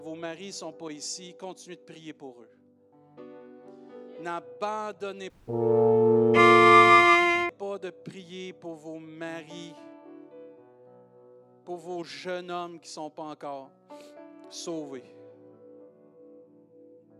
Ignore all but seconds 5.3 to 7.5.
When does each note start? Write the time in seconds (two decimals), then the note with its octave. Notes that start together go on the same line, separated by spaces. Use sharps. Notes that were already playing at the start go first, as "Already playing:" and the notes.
5.50 A#2 A4
6.36 F4 D6